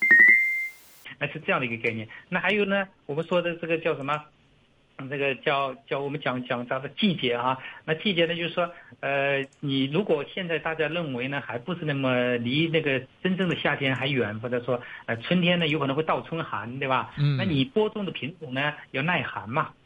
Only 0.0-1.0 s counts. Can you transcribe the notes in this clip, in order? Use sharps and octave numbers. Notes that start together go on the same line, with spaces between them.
C7
A#6
B6
C7